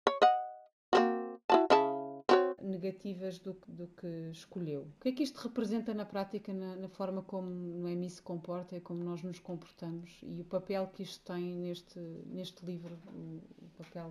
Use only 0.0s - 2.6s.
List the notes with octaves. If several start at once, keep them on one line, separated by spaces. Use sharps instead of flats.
C#5
D#5 F#5
A#3 C4 F#4
E4 F#4 A5
C#3 E4 A5
C4 F#4 C#5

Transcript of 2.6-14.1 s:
negativas do, do que escolheu. O que é que isto representa na prática, na, na forma como Noemi se comporta e como nós nos comportamos e o papel que isto tem neste, neste livro, o, o papel